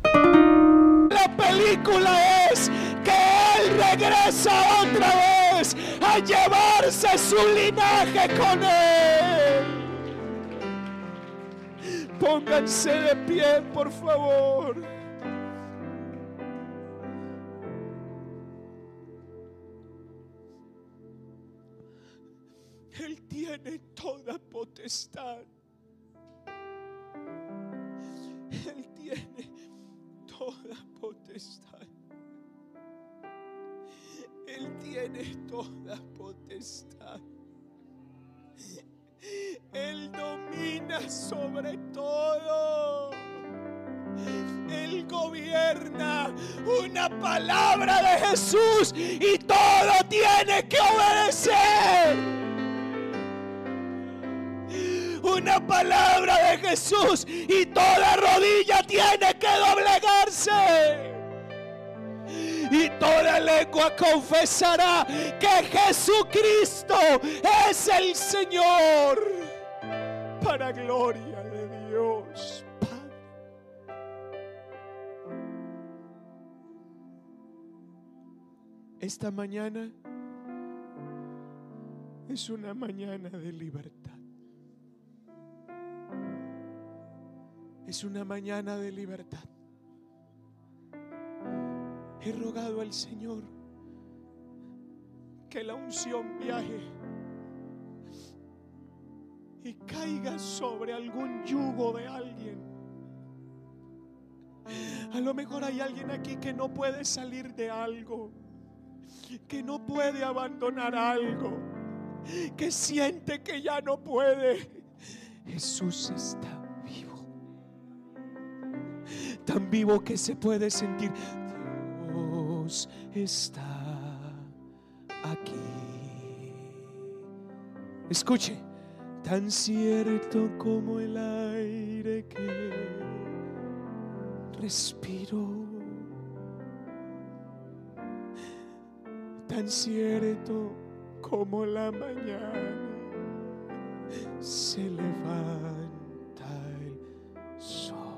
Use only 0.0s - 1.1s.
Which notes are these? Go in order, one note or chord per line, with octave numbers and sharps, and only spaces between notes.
D#5
D4
F4
D#4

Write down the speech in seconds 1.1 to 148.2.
la película es que Él regresa otra vez a llevarse su linaje con Él. Pónganse de pie, por favor. Él tiene toda potestad. Él tiene toda potestad. Él tiene toda potestad. Él domina sobre todo. Él gobierna una palabra de Jesús y todo tiene que obedecer. Una palabra de Jesús y toda rodilla tiene que doblegarse. Y toda lengua confesará que Jesucristo es el Señor para gloria de Dios. Esta mañana es una mañana de libertad. Es una mañana de libertad. He rogado al Señor que la unción viaje y caiga sobre algún yugo de alguien. A lo mejor hay alguien aquí que no puede salir de algo, que no puede abandonar algo, que siente que ya no puede. Jesús está vivo, tan vivo que se puede sentir está aquí. Escuche, tan cierto como el aire que respiro, tan cierto como la mañana se levanta